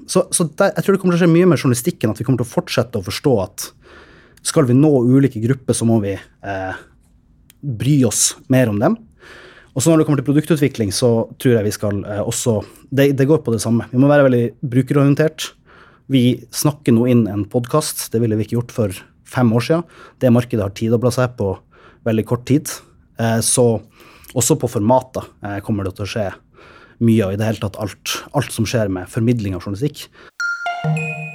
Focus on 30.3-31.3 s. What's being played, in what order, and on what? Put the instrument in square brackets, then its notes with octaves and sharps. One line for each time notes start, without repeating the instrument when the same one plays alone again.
[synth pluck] F6
F5
D#3
D#7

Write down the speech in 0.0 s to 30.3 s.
Så, så der, jeg tror det kommer til å skje mye med journalistikken, at vi kommer til å fortsette å forstå at skal vi nå ulike grupper, så må vi eh, bry oss mer om dem. Og så når det kommer til produktutvikling, så tror jeg vi skal eh, også det, det, går på det samme. Vi må være veldig brukerorientert. Vi snakker nå inn en podkast. Det ville vi ikke gjort for fem år siden. Det markedet har tidobla seg på veldig kort tid. Eh, så også på formater eh, kommer det til å skje mye, og i det hele tatt alt, alt som skjer med formidling av journalistikk,